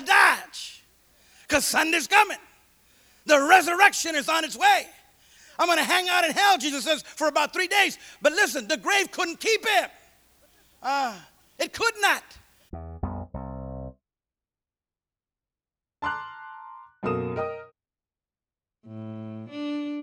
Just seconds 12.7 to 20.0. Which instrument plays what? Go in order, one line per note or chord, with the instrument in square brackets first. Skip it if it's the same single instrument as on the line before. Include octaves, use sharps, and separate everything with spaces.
[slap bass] E2
A#1 F2 G3 B3
C2
[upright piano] A5 A#5 C6 D6 F6 F#6
F#2 B2 A#3 A4 D#6 E7
A#4 D#5 G5 D#6
[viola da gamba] A2
D4